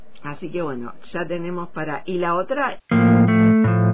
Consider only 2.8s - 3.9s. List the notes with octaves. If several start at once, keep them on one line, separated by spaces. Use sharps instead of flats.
A2 F3 A#3
A3
A2 F3